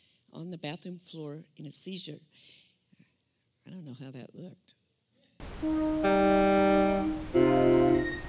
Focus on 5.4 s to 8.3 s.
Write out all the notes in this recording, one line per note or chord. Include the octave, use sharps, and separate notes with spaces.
D#4
G3
C3 D#4 F4
A#6